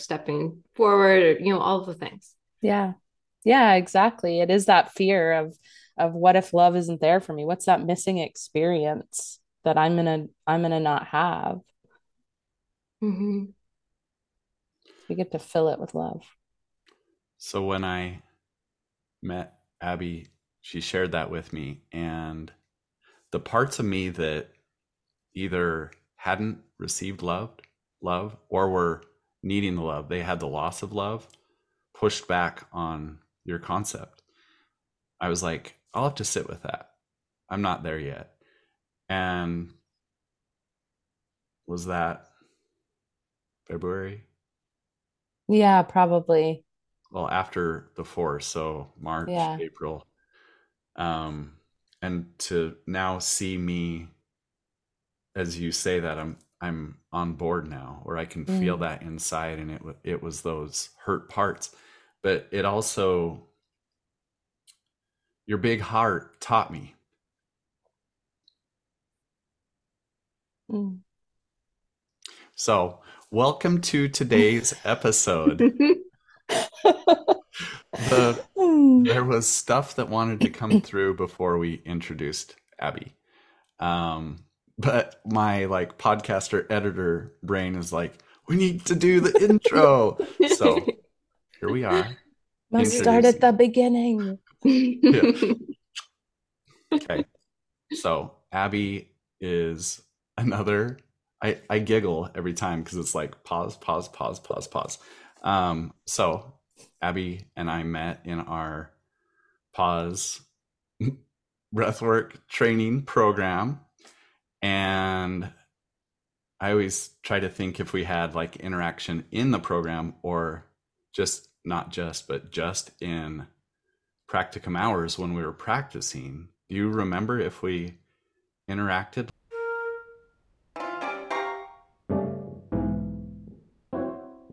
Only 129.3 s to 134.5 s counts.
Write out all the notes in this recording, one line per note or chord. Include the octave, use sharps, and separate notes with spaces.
A#4
E3 F4
G3 C#4 G4 D5
G4 F5 A#5 C#6
G2 C#3 A3 C#4 D5
B1 G#2 E3
C4 E4 F#4 C5 C#5